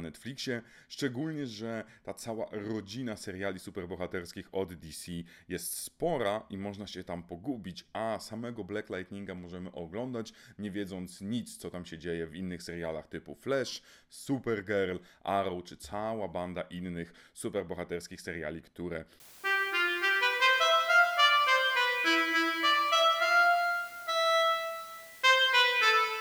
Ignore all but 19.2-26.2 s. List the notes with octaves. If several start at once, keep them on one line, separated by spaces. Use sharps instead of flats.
G4
F4
G4
B4
C5
E5
F5
D5
C5
B4
E4
E4
D5
E5
F5
E5
C5
B4
A4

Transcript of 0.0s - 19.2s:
Netflixie, szczególnie, że ta cała rodzina seriali superbohaterskich od DC jest spora i można się tam pogubić, a samego Black Lightninga możemy oglądać, nie wiedząc nic, co tam się dzieje w innych serialach typu Flash, Supergirl, Arrow czy cała banda innych superbohaterskich seriali, które